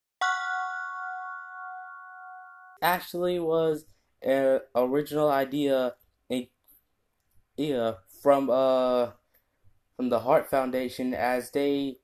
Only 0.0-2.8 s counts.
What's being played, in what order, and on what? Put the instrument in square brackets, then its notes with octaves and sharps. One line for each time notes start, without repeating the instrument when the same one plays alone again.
[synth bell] F#5 C#6 F6 F#6